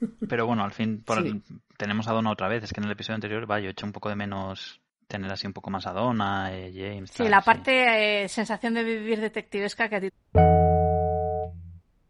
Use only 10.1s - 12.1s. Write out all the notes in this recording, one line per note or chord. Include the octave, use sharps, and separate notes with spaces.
F2 E3 A4 D#5 F#5